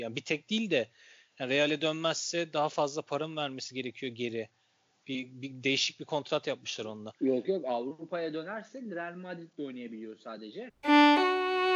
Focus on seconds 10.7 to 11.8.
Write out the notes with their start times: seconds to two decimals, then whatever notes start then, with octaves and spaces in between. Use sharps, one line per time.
10.86 D4
11.23 F#4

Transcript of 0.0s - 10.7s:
Yani bir tek değil de yani Real'e dönmezse daha fazla para mı vermesi gerekiyor geri? Bir, bir değişik bir kontrat yapmışlar onunla. Yok yok Avrupa'ya dönerse Real Madrid'de oynayabiliyor sadece.